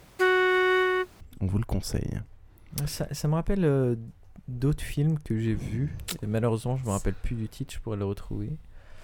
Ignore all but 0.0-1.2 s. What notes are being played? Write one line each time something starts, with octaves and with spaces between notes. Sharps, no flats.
F#4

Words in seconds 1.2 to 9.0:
on vous le conseille. Ça, ça me rappelle euh, d'autres films que j'ai vus. Et malheureusement, je me rappelle plus du titre, je pourrais le retrouver.